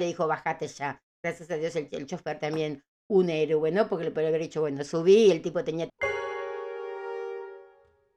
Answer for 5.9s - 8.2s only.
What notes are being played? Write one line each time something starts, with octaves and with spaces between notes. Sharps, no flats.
G4 G#4 A#4 C#5 F#6 C7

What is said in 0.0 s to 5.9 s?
le dijo, bájate ya. Gracias a Dios el, chofer también un héroe, ¿no? Porque le podría haber dicho, bueno, subí el tipo tenía